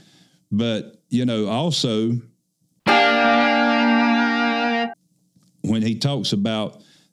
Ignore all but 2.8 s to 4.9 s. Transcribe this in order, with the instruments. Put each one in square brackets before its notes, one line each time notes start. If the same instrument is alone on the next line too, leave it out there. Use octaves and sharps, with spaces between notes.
[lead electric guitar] A#3 [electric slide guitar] D4 [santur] G4 F5 G#5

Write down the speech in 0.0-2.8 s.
But, you know, also